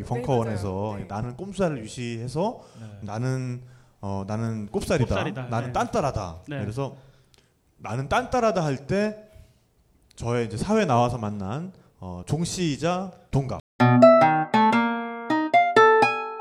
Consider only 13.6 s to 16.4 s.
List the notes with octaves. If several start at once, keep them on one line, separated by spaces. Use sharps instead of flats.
B2
E5
D#3
A3
A#3
D#4
F5
A4
G#5